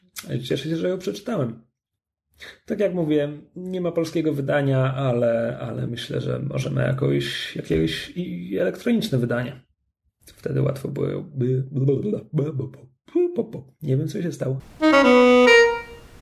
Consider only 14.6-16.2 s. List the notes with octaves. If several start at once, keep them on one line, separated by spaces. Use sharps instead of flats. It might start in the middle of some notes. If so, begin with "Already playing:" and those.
D#4
C#4
B3
A#4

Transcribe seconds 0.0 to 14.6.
Cieszę się, że ją przeczytałem. Tak jak mówiłem, nie ma polskiego wydania, ale, ale myślę, że możemy jakoś, jakieś elektroniczne wydanie. Wtedy łatwo byłoby. Nie wiem, co się stało.